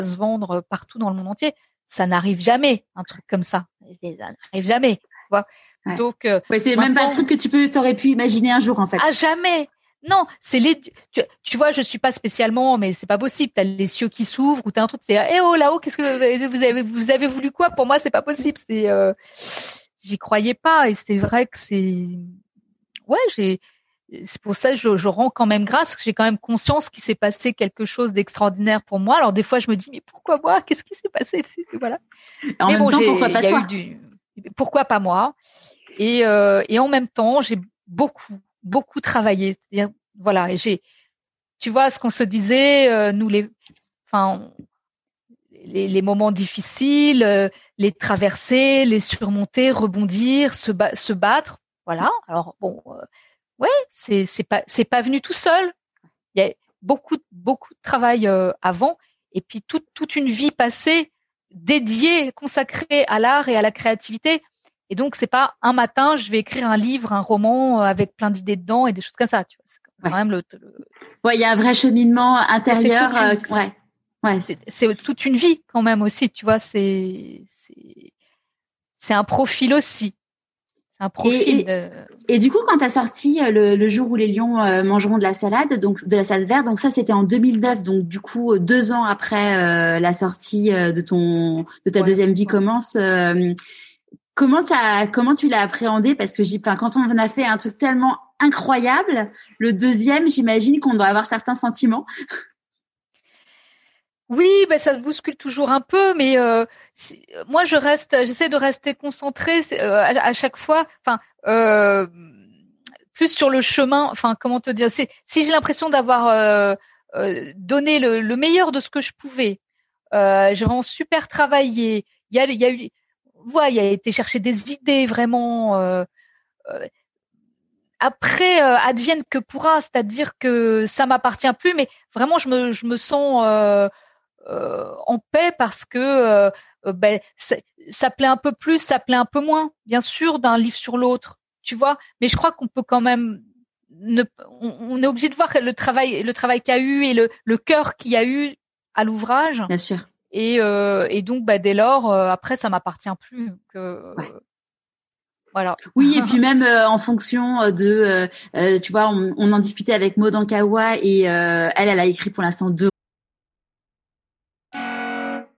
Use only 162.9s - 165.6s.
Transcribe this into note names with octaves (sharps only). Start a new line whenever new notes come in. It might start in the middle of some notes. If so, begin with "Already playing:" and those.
A#3 C#4 F#5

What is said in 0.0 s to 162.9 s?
à se vendre partout dans le monde entier. Ça n'arrive jamais un truc comme ça. Ça n'arrive jamais tu vois. Donc euh, ouais, c'est même pas un truc que tu peux t'aurais pu imaginer un jour en fait. À jamais non, c'est les. Tu, tu, vois, je suis pas spécialement, mais c'est pas possible. T'as les cieux qui s'ouvrent ou t'as un truc. C'est eh oh là-haut, qu'est-ce que vous avez vous avez voulu quoi? Pour moi, c'est pas possible. C'est euh, j'y croyais pas et c'est vrai que c'est ouais j'ai c'est pour ça que je, je rends quand même grâce parce que j'ai quand même conscience qu'il s'est passé quelque chose d'extraordinaire pour moi. Alors des fois je me dis mais pourquoi moi? Qu'est-ce qui s'est passé? Voilà. En mais même bon, temps, pourquoi pas toi? du, Pourquoi pas moi? Et euh, et en même temps j'ai beaucoup beaucoup travaillé. Voilà, j'ai, tu vois, ce qu'on se disait, euh, nous les, enfin, les, moments difficiles, euh, les traverser, les surmonter, rebondir, se, battre. Voilà. Alors bon, euh, ouais, c'est pas c'est pas venu tout seul. Il y a beaucoup beaucoup de travail avant, et puis toute une vie passée dédiée, consacrée à l'art et à la créativité. Et donc, c'est pas un matin, je vais écrire un livre, un roman euh, avec plein d'idées dedans et des choses comme ça. Tu vois, c'est quand même le, Ouais, il y a un vrai cheminement intérieur. Euh, ouais. Ouais. C'est toute une vie quand même aussi. Tu vois, c'est c'est un profil aussi. C'est un profil. Et, et, du coup, quand tu as sorti euh, le, le, jour où les lions mangeront de la salade, donc de la salade verte, donc ça c'était en 2009, donc du coup deux ans après la sortie de ton de ta deuxième vie commence. Comment comment tu l'as appréhendé? Parce que j'ai, quand on a fait un truc tellement incroyable, le deuxième, j'imagine qu'on doit avoir certains sentiments. Oui, ben ça se bouscule toujours un peu, mais euh, moi je reste, j'essaie de rester concentrée euh, à, chaque fois. Enfin, euh, plus sur le chemin. Enfin, comment te dire Si j'ai l'impression d'avoir donné le, meilleur de ce que je pouvais, j'ai vraiment super travaillé. Il y a eu voilà, il a été chercher des idées vraiment. Euh, euh, après, euh, advienne que pourra, c'est-à-dire que ça m'appartient plus, mais vraiment, je me, je me sens en paix parce que ben, ça plaît un peu plus, ça plaît un peu moins, bien sûr, d'un livre sur l'autre, tu vois. Mais je crois qu'on peut quand même ne, on, est obligé de voir le travail, le travail qu'il y a eu et le, le cœur qu'il y a eu à l'ouvrage. Bien sûr. Et, euh, et donc, bah, dès lors, euh, après, ça m'appartient plus. Que, Voilà. Oui, et puis même euh, en fonction de, tu vois, on, on, en discutait avec Maud Ankawa et elle, elle a écrit pour l'instant deux